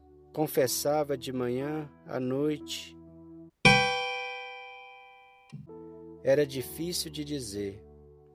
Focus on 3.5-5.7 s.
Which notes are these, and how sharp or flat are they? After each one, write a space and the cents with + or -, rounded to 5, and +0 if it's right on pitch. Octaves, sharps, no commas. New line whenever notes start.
B4 +10 G5 +0 C#6 +45